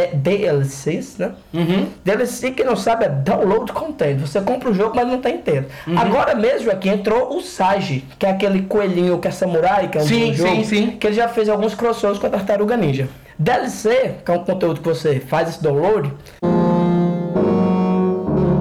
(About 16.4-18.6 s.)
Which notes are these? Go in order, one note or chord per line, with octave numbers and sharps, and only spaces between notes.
D#2 D#3 F3 G#3
G#2 F3 F#3 A#3 D#4 A#4
D2 D3 G#3 D#4
F#3
F3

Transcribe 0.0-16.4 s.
DLCs, né? Uhum. DLC, que não sabe, é download content. Você compra o jogo, mas não tá inteiro. Uhum. Agora mesmo aqui entrou o Sage, que é aquele coelhinho que é samurai, que é um Sim, jogo, sim, sim. que ele já fez alguns crossovers com a Tartaruga Ninja. DLC, que é um conteúdo que você faz esse download,